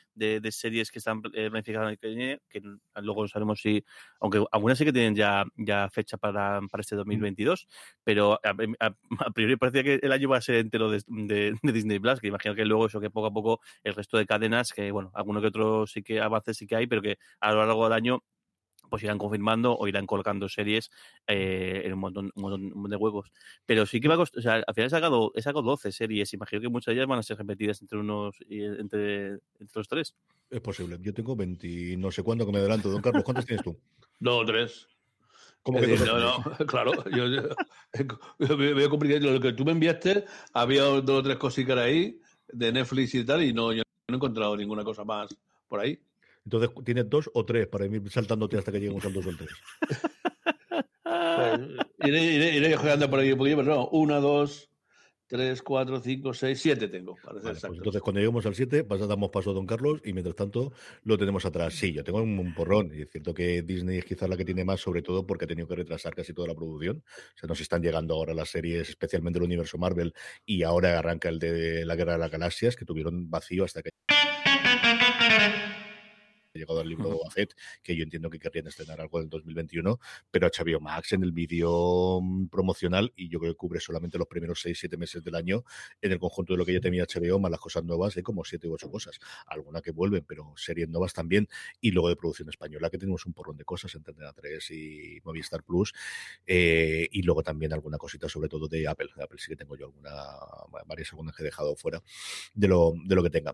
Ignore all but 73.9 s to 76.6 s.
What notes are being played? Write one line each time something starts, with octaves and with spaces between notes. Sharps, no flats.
D4
C#4
B3
A#3
B3
A#3
A3
G#3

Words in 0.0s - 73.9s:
de, de series que están eh, planificadas que que luego no sabemos si aunque algunas sí que tienen ya, ya fecha para, para este 2022, pero a, a- a priori parecía que el año va a ser entero de, de- de Disney Plus, que imagino que luego eso que poco a poco el resto de cadenas, que bueno, alguno que otro sí que avances sí que hay, pero que a lo largo del año pues irán confirmando o irán colocando series eh, en un montón, un montón de huevos. Pero sí que va a costar, o sea, al final he sacado, he sacado 12 series, imagino que muchas de ellas van a ser repetidas entre unos, y entre, entre los tres. Es posible. Yo tengo 20 y no sé cuándo que me adelanto. Don Carlos, ¿cuántos tienes tú? dos o tres. ¿Cómo que o no, tres? no, claro. Yo, yo- complicado. Lo que tú me enviaste, había dos o tres cositas ahí de Netflix y tal, y no, yo no he encontrado ninguna cosa más por ahí. Entonces, ¿tienes dos o tres para ir saltándote hasta que lleguemos al dos o al tres? Pues, iré, iré, iré jugando por ahí un poquillo, pero no, una, dos, tres, cuatro, cinco, seis, siete tengo. Para ser Vale, pues entonces, cuando lleguemos al 7, damos paso a Don Carlos y mientras tanto lo tenemos atrás. Sí, yo tengo un, un porrón y es cierto que Disney es quizás la que tiene más, sobre todo porque ha tenido que retrasar casi toda la producción. O sea, nos están llegando ahora las series, especialmente el universo Marvel, y ahora arranca el de la Guerra de las Galaxias, que tuvieron vacío hasta que